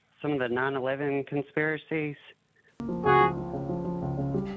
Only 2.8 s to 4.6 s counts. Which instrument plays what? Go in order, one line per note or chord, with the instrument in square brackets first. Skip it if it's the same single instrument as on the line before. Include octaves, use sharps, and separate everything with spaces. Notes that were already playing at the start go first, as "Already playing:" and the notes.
Already playing: [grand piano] C#2 A#3
F3
[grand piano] C#2 [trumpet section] F#4 G#4
[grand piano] F3
F3
C#3
F3
F3
C#2
C#3
G3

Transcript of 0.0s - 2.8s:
some of the 9 11 conspiracies.